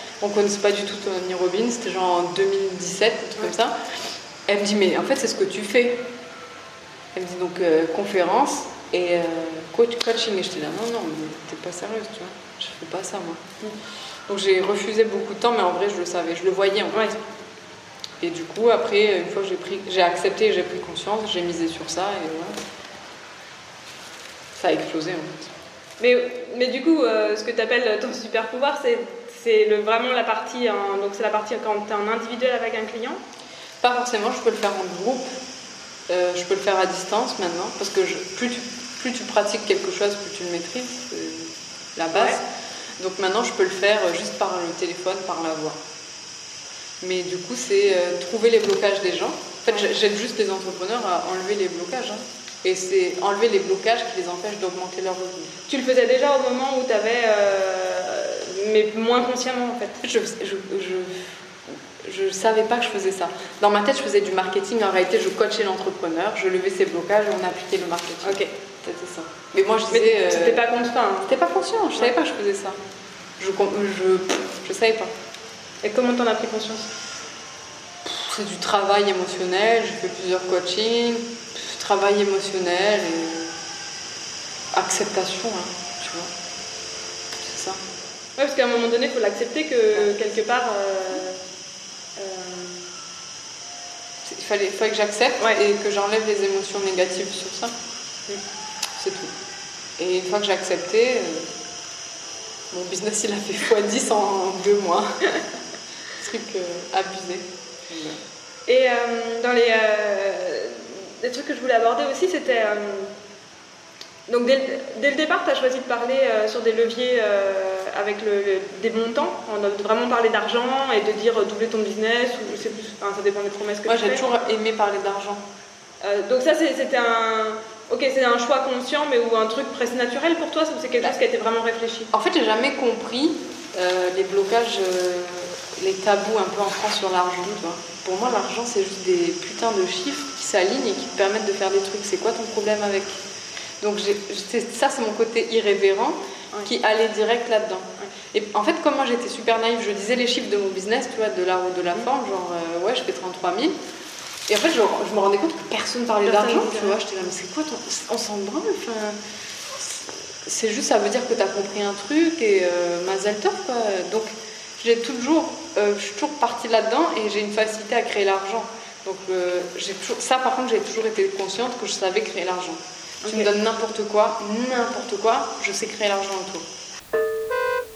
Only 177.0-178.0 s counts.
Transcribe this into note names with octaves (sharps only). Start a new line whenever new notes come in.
A4 D#5
B4 C5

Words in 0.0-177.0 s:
On connaissait pas du tout Tony Robbins, c'était genre en 2017, un truc comme ça. Elle me dit, mais en fait, c'est ce que tu fais. Elle me dit donc euh, conférence et euh, coach, coaching. Et j'étais là, non, non, mais t'es pas sérieuse, tu vois. Je fais pas ça, moi. Mm. Donc j'ai refusé beaucoup de temps, mais en vrai, je le savais, je le voyais en fait. Et du coup, après, une fois que j'ai pris, j'ai accepté, j'ai pris conscience, j'ai misé sur ça et voilà. Ça a explosé en fait. Mais, mais du coup, euh, ce que tu appelles ton super pouvoir, c'est, c'est le, vraiment la partie, donc c'est la partie quand tu es en individuel avec un client? Pas forcément, je peux le faire en groupe, euh, je peux le faire à distance maintenant, parce que plus, tu, plus tu pratiques quelque chose, plus tu le maîtrises, c'est la base. Donc maintenant, je peux le faire juste par le téléphone, par la voix. Mais du coup, c'est euh, trouver les blocages des gens. En fait, j'aide juste les entrepreneurs à enlever les blocages. Hein. Et c'est enlever les blocages qui les empêchent d'augmenter leur revenus. Tu le faisais déjà au moment où tu avais. Euh, mais moins consciemment en fait. Je, je, je, savais pas que je faisais ça. Dans ma tête, je faisais du marketing. En réalité, je coachais l'entrepreneur, je levais ses blocages et on appliquait le marketing. Ok. C'était ça. Mais moi, je disais. Euh, c'était pas conscient. Hein. C'était pas conscient. Je savais pas que je faisais ça. Je, je, je savais pas. Et comment t'en as pris conscience? C'est du travail émotionnel, j'ai fait plusieurs coachings, travail émotionnel et acceptation, hein, tu vois. C'est ça. Ouais, parce qu'à un moment donné, il faut l'accepter que quelque part. Euh, euh, il fallait, fallait que j'accepte et que j'enlève les émotions négatives sur ça. Mm. C'est tout. Et une fois que j'ai accepté, euh, mon business il a fait x10 en deux mois. truc euh, abusé. Et euh, dans les, euh, trucs que je voulais aborder aussi, c'était. donc dès, le départ, tu as choisi de parler sur des leviers avec le, des montants, de vraiment parler d'argent et de dire doubler ton business, ou c'est plus, enfin, ça dépend des promesses que Moi, j'ai toujours aimé parler d'argent. donc ça, c'était un, ok, c'est un choix conscient, mais ou un truc presque naturel pour toi, c'est quelque chose qui a été vraiment réfléchi? En fait, j'ai jamais compris les blocages les tabous un peu en France sur l'argent, Pour moi, l'argent, c'est juste des putains de chiffres qui s'alignent et qui te permettent de faire des trucs. C'est quoi ton problème avec? Donc, ça, c'est mon côté irrévérent qui allait direct là-dedans. Et en fait, comme moi, j'étais super naïve, je disais les chiffres de mon business, tu vois, de l'art ou de la forme, genre, euh, ouais, je fais 33 000. Et en fait, je, me rendais compte que personne parlait d'argent, tu vois. J'étais là, mais c'est quoi ton... On s'en branle, enfin c'est juste ça veut dire que tu as compris un truc et euh, mazel tov quoi. Donc j'ai toujours, euh, je suis toujours partie là-dedans et j'ai une facilité à créer l'argent. Donc euh, j'ai toujours, ça par contre j'ai toujours été consciente que je savais créer l'argent. Tu me donnes n'importe quoi, n'importe quoi, je sais créer l'argent autour.